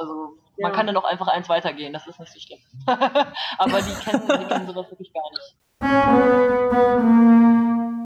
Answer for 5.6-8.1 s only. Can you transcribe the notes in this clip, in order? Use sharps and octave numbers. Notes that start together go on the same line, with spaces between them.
C#4
B3
B3
A#3